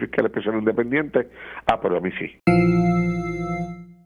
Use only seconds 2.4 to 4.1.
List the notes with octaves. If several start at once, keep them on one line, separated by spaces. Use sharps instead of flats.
A#1 E3 F3 F5 E6 C7